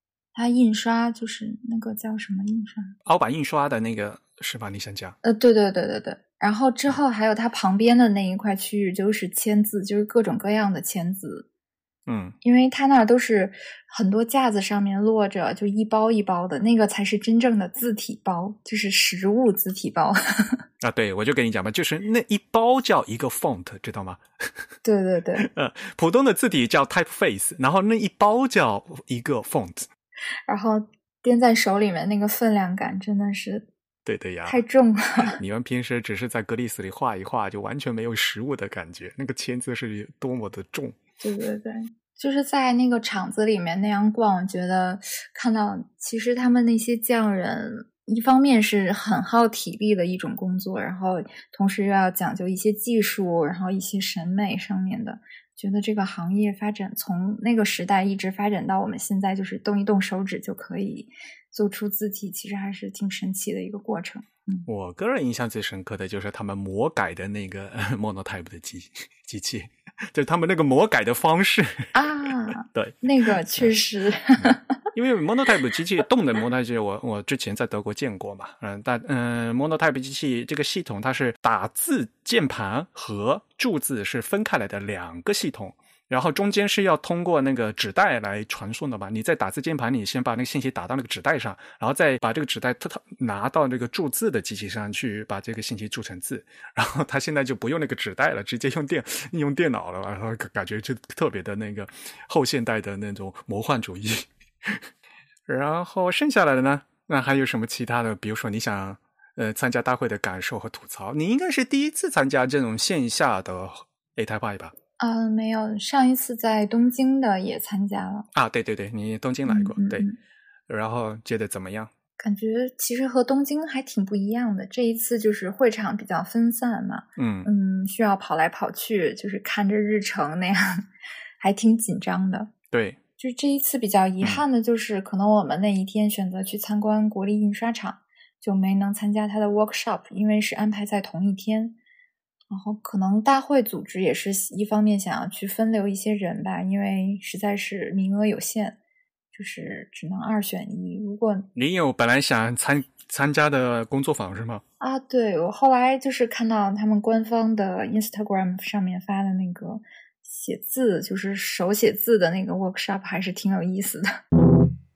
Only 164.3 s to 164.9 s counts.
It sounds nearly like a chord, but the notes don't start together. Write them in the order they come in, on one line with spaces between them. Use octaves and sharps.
E2 F3 E3 C3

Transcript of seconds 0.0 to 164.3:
它印刷，就是那个叫什么印刷？凹版印刷的那个是吧？你想讲？呃，对对对对对。然后之后还有它旁边的那一块区域，就是签字，就是各种各样的签字。嗯，因为他那都是很多架子上面摞着，就一包一包的，那个才是真正的字体包，就是实物字体包。啊，对，我就跟你讲吧，就是那一包叫一个 font，知道吗？对 对对，呃，普通的字体叫 typeface，然后那一包叫一个 font，然后掂在手里面那个分量感真的是。对的呀，太重了。你们平时只是在格里斯里画一画，就完全没有实物的感觉。那个签字是多么的重。对对对，就是在那个厂子里面那样逛，觉得看到其实他们那些匠人，一方面是很耗体力的一种工作，然后同时又要讲究一些技术，然后一些审美上面的。觉得这个行业发展从那个时代一直发展到我们现在，就是动一动手指就可以。做出字体其实还是挺神奇的一个过程。嗯，我个人印象最深刻的就是他们魔改的那个 Monotype 的机 机器，就他们那个魔改的方式啊，对，那个确实，因为 Monotype 机器动的 Monotype，我我之前在德国见过嘛，嗯，但嗯，Monotype 机器这个系统它是打字键盘和注字是分开来的两个系统。然后中间是要通过那个纸带来传送的吧？你在打字键盘里先把那个信息打到那个纸带上，然后再把这个纸带特拿到那个注字的机器上去，把这个信息注成字。然后他现在就不用那个纸带了，直接用电用电脑了，然后感觉就特别的那个后现代的那种魔幻主义。然后剩下来的呢？那还有什么其他的？比如说你想呃参加大会的感受和吐槽？你应该是第一次参加这种线下的 A 台派吧？嗯，没有，上一次在东京的也参加了啊，对对对，你东京来过，对，然后觉得怎么样？感觉其实和东京还挺不一样的。这一次就是会场比较分散嘛，嗯嗯，需要跑来跑去，就是看着日程那样，还挺紧张的。对，就这一次比较遗憾的就是，可能我们那一天选择去参观国立印刷厂，就没能参加他的 workshop，因为是安排在同一天。然后可能大会组织也是一方面想要去分流一些人吧，因为实在是名额有限，就是只能二选一。如果你有本来想参参加的工作坊是吗？啊，对，我后来就是看到他们官方的 Instagram 上面发的那个 写字，就是手写字的那个 workshop，还是挺有意思的。